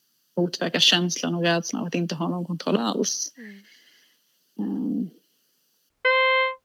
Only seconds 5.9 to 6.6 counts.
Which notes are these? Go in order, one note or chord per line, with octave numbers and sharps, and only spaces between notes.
C5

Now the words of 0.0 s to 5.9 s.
motverkar känslan och rädslan av att inte ha någon kontroll alls. Mm. Um,